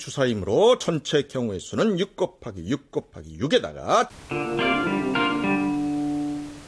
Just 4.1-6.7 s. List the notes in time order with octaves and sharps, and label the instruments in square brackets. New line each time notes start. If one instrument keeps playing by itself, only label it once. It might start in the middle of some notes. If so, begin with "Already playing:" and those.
[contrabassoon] A#2 [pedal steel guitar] D3
[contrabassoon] A#2
[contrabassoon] C3 [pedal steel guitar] A#3 F4 D5 F5
[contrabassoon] D3
F3
[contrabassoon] D3 [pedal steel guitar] G3
[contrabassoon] C3
[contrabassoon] D3 [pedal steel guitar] A#3 F4 A#4
[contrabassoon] D3
[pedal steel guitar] G3